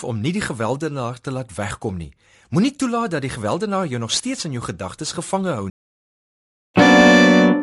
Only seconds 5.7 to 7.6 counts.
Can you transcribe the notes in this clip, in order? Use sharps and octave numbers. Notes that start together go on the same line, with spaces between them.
F#3 A#3 B3 C#4 D4 C5 D5